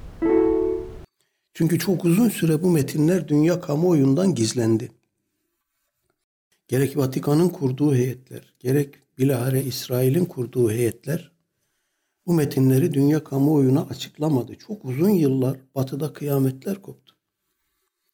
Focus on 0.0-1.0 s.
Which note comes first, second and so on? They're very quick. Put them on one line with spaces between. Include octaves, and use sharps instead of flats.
E4 A4 F#4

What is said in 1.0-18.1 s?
Çünkü çok uzun süre bu metinler dünya kamuoyundan gizlendi. Gerek Vatikan'ın kurduğu heyetler, gerek bilahare İsrail'in kurduğu heyetler bu metinleri dünya kamuoyuna açıklamadı. Çok uzun yıllar batıda kıyametler koptu.